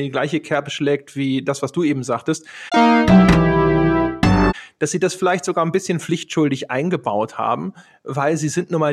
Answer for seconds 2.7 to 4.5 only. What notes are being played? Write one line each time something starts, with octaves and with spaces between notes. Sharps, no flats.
A#3 D#4 F5
B1 F#3 G3 E4 G4
D#3 E3
G1 F#3 A5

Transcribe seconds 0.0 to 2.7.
die gleiche Kerbe schlägt wie das, was du eben sagtest,